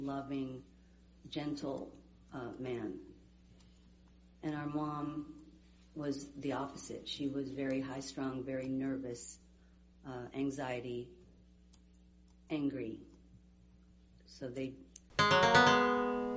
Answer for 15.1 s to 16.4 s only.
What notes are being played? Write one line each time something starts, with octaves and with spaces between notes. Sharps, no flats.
G#3
F#3
A#3
B3
G#3